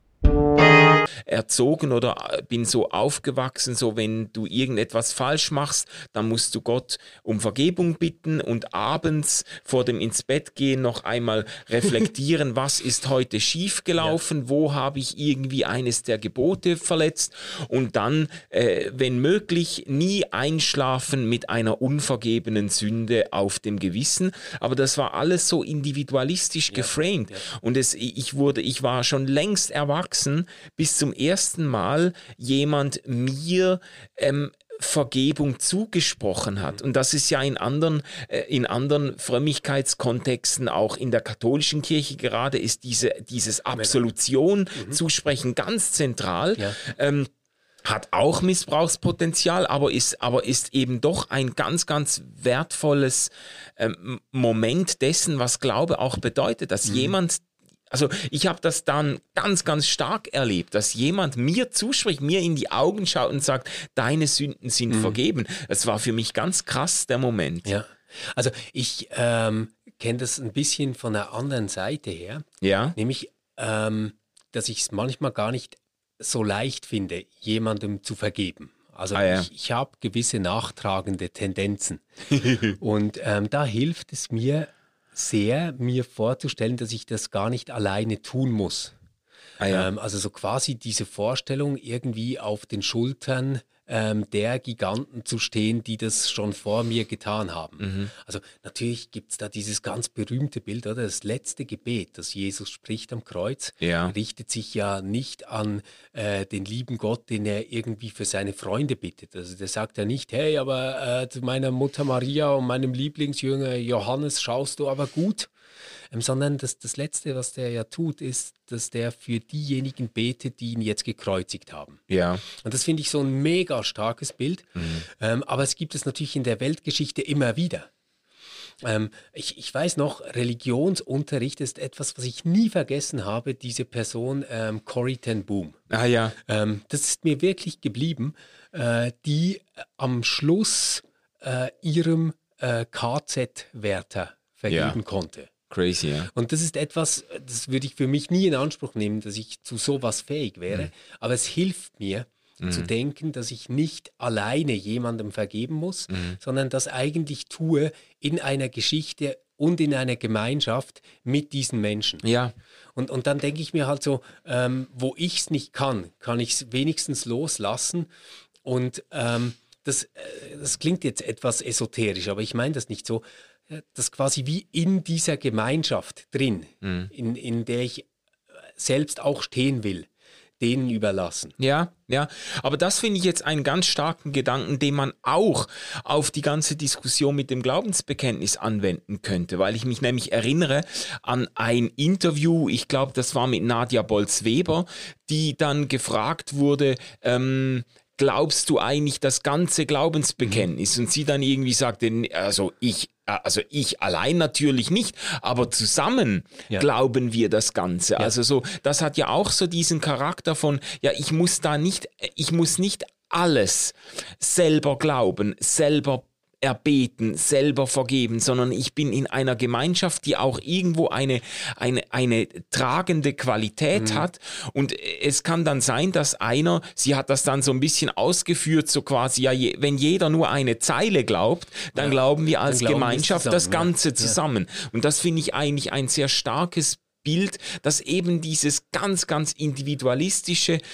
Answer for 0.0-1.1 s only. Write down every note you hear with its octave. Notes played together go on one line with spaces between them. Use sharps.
D3 D4
D#3 G#4 D#5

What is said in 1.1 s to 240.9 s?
erzogen oder bin so aufgewachsen, so wenn du irgendetwas falsch machst, dann musst du Gott um Vergebung bitten und abends vor dem ins Bett gehen noch einmal reflektieren, was ist heute schiefgelaufen, ja. wo habe ich irgendwie eines der Gebote verletzt und dann, äh, wenn möglich, nie einschlafen mit einer unvergebenen Sünde auf dem Gewissen. Aber das war alles so individualistisch ja, geframed. Ja. Und es, ich wurde, ich war schon längst erwachsen, bis zum ersten Mal jemand mir ähm, Vergebung zugesprochen hat. Und das ist ja in anderen, äh, in anderen Frömmigkeitskontexten, auch in der katholischen Kirche gerade, ist diese, dieses Absolution mhm. zusprechen ganz zentral. Ja. Ähm, hat auch Missbrauchspotenzial, aber ist, aber ist eben doch ein ganz, ganz wertvolles ähm, Moment dessen, was Glaube auch bedeutet, dass mhm. jemand also ich habe das dann ganz, ganz stark erlebt, dass jemand mir zuspricht, mir in die Augen schaut und sagt, deine Sünden sind mhm. vergeben. Es war für mich ganz krass der Moment. Ja. Also ich ähm, kenne das ein bisschen von der anderen Seite her. Ja. Nämlich, ähm, dass ich es manchmal gar nicht so leicht finde, jemandem zu vergeben. Also ah, ja. ich, ich habe gewisse nachtragende Tendenzen. und ähm, da hilft es mir, sehr, mir vorzustellen, dass ich das gar nicht alleine tun muss. Ah, ja. ähm, also so quasi diese Vorstellung, irgendwie auf den Schultern ähm, der Giganten zu stehen, die das schon vor mir getan haben. Mhm. Also natürlich gibt es da dieses ganz berühmte Bild, oder? Das letzte Gebet, das Jesus spricht am Kreuz, ja. richtet sich ja nicht an äh, den lieben Gott, den er irgendwie für seine Freunde bittet. Also der sagt ja nicht, hey, aber äh, zu meiner Mutter Maria und meinem Lieblingsjünger Johannes schaust du aber gut ähm, sondern das, das Letzte, was der ja tut, ist, dass der für diejenigen betet, die ihn jetzt gekreuzigt haben. Ja. Und das finde ich so ein mega starkes Bild. Mhm. Ähm, aber es gibt es natürlich in der Weltgeschichte immer wieder. Ähm, ich, ich weiß noch, Religionsunterricht ist etwas, was ich nie vergessen habe, diese Person ähm, Corrie ten Boom. Ah ja. Ähm, das ist mir wirklich geblieben, äh, die am Schluss äh, ihrem äh, KZ-Wärter vergeben ja. konnte. Crazy, ja. Und das ist etwas, das würde ich für mich nie in Anspruch nehmen, dass ich zu sowas fähig wäre. Mhm. Aber es hilft mir, mhm. zu denken, dass ich nicht alleine jemandem vergeben muss, mhm. sondern das eigentlich tue in einer Geschichte und in einer Gemeinschaft mit diesen Menschen. Ja. Und, und dann denke ich mir halt so, ähm, wo ich es nicht kann, kann ich es wenigstens loslassen. Und ähm, das, äh, das klingt jetzt etwas esoterisch, aber ich meine das nicht so das quasi wie in dieser Gemeinschaft drin, mhm. in, in der ich selbst auch stehen will, denen überlassen. Ja, ja. Aber das finde ich jetzt einen ganz starken Gedanken, den man auch auf die ganze Diskussion mit dem Glaubensbekenntnis anwenden könnte, weil ich mich nämlich erinnere an ein Interview, ich glaube, das war mit Nadja Bolz-Weber, die dann gefragt wurde, ähm, glaubst du eigentlich das ganze Glaubensbekenntnis? Mhm. Und sie dann irgendwie sagte, also ich, äh, also ich allein natürlich nicht, aber zusammen ja. glauben wir das Ganze. Ja. Also so, das hat ja auch so diesen Charakter von, ja, ich muss da nicht, ich muss nicht alles selber glauben, selber erbeten, selber vergeben, sondern ich bin in einer Gemeinschaft, die auch irgendwo eine, eine, eine tragende Qualität mhm. hat. Und es kann dann sein, dass einer, sie hat das dann so ein bisschen ausgeführt, so quasi, ja, je, wenn jeder nur eine Zeile glaubt, dann ja, glauben wir als glauben Gemeinschaft zusammen, das Ganze ja. zusammen. Und das finde ich eigentlich ein sehr starkes Bild, das eben dieses ganz, ganz individualistische